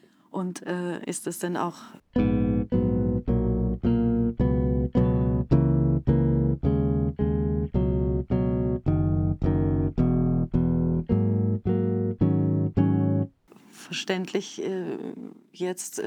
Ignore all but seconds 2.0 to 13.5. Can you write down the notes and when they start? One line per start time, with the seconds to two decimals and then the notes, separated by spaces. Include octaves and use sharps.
2.16 A#1 G#2 F#3 B3
2.72 A#1 G#2 F#3 B3
3.28 B1 A#2 F#3 A#3
3.83 B1 A#2 F#3 A#3
4.40 C#2 B2 F#3 B3
4.95 C#2 B2 F#3 B3
5.51 C#2 C#3 E3 A#3
6.07 C#2 C#3 E3 A#3
6.63 D#2 C#3 G#3
7.19 D#2 C#3 G#3
7.74 C#2 B2 F#3
8.30 C#2 B2 F#3
8.86 F#1 F#2 D#3
9.42 F#1 F#2 D#3
9.98 E1 E2 B2
10.54 E1 E2 B2
11.09 G#2 F#3 A#3
11.65 G#2 F#3 A#3
12.21 G#2 D#3 F#3 C#4
12.77 G#2 D#3 F#3 C#4